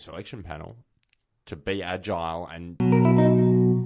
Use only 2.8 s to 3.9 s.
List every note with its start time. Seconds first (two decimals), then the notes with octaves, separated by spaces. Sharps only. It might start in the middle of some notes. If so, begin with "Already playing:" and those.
Already playing: B2 F#3
2.92 A#4
3.05 E4
3.18 D#4